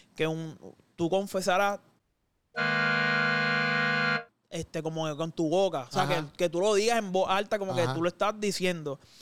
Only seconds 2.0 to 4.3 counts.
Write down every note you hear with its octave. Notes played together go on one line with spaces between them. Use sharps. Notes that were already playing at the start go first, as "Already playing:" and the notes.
D#3 G#3 A#3 B4 F6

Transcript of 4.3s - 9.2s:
este, como que con tu boca. O sea, que, que tú lo digas en voz alta como Ajá. que tú lo estás diciendo.